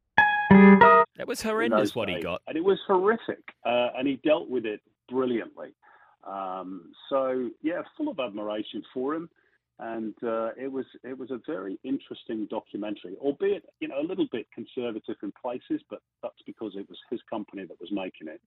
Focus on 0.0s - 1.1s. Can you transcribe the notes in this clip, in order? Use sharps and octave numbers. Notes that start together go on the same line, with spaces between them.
G#5
G3 G#4
A#4 E5 D#6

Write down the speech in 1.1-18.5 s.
that was horrendous what he got. and it was horrific. Uh, and he dealt with it brilliantly. Um, so yeah, full of admiration for him, and uh, it was it was a very interesting documentary, albeit you know a little bit conservative in places, but that's because it was his company that was making it.